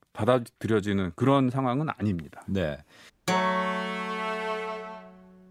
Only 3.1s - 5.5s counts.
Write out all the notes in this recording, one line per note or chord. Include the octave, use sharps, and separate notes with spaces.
F#3 A3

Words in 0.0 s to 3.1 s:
받아들여지는 그런 상황은 아닙니다. 네.